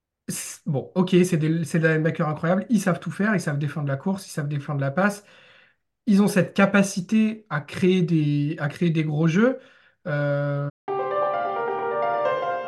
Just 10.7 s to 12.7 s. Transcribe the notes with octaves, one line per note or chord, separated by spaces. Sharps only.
G4
C5
D5
G5
F5
G4
A#4
G4
A#4
D5
F5
D5
C5
F5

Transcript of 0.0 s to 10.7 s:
bon, ok, c'est des, c'est des linebackers incroyables, ils savent tout faire, ils savent défendre la course, ils savent défendre la passe, ils ont cette capacité à créer des, à créer des gros jeux.